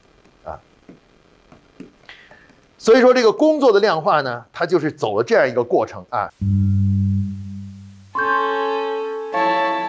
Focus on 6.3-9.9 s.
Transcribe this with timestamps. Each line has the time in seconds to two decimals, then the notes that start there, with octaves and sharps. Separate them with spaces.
6.41 G2
8.15 C#4 A4 C6 C#6 G6
9.34 E4 C#5 F5 A5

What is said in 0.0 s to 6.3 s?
啊，所以说这个工作的量化呢，它就是走了这样一个过程啊。